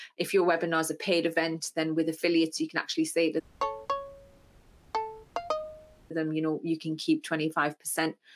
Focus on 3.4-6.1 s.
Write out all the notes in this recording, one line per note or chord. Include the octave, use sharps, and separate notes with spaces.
A4 C#5
C#5
A4
F5
D#5